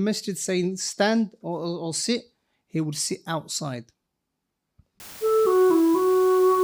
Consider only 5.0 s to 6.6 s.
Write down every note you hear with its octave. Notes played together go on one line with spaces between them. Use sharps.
A4
F#4
E4
F#4